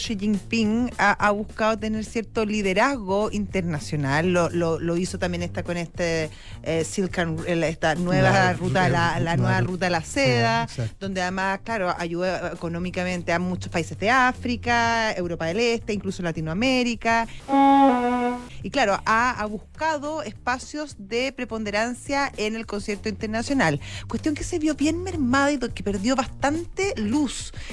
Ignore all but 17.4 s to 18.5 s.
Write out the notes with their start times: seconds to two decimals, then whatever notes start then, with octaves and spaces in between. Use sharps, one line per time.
17.50 C#4
17.89 B3